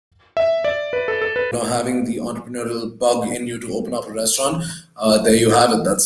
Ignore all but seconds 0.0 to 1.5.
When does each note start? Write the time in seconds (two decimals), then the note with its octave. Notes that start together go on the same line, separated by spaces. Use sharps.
0.37 E5
0.64 D5
0.93 B4
1.08 A4
1.22 A4
1.36 B4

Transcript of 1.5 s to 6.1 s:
know having the entrepreneurial bug in you to open up a restaurant uh, there you have it that's